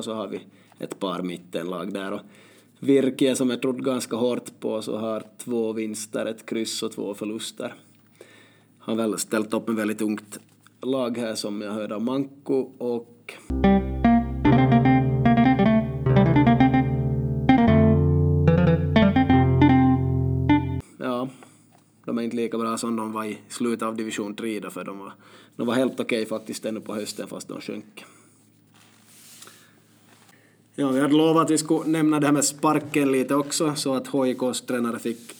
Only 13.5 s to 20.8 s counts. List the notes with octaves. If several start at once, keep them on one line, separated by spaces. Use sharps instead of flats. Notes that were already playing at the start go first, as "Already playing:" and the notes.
Already playing: C2 C3
G3
A#3
D2 C3 D4
A#3
C4
A#3
C4
A#3
A#3
C4
G3
A3
D2 C3
G3
E3
D4
A#3
C4
C4
C4
A#3
F2 D3 A3
E3
F3
E3
A3
G3
C4
F2 C3 C4
D4
C4
D4